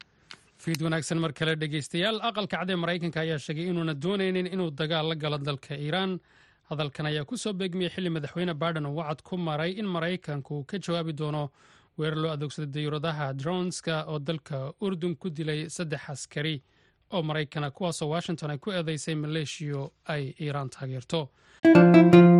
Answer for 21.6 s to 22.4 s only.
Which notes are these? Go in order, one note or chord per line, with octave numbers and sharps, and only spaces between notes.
E4
F3 D4
E4
F3 F4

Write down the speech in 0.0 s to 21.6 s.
fiid wanaagsan mar kale dhegeystayaal aqalka cad ee maraykanka ayaa sheegay inuuna doonaynin inuu dagaal la galo dalka iiraan. Hadalkan ayaa ku soo beegmiyey xilli madaxweyne baiden uu wacad ku maray in maraykanku ka jawaabi doono weerar loo adoogsaday dayuuradaha dronska oo dalka urdun ku dilay saddex askari oo maraykana kuwaasoo washington ay ku eedeysay maleeshiyo ay iiraan taageerto.